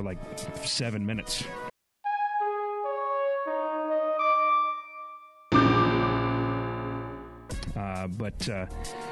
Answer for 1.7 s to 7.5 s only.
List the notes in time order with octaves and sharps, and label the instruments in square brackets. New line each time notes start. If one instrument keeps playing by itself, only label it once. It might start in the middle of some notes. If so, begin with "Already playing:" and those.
[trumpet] G#5
G#4
C#5
D#4
D#5
D6
[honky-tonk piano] A#1 C#3 D6 G6